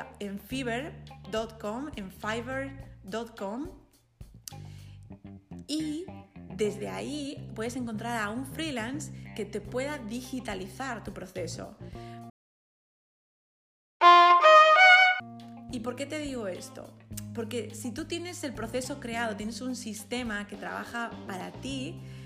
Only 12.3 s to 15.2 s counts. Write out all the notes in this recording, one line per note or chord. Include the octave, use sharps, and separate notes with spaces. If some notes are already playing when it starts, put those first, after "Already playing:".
F4
D#5
F#5